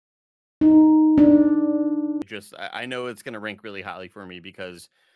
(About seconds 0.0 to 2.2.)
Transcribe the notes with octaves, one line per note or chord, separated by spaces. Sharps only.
D#4
D4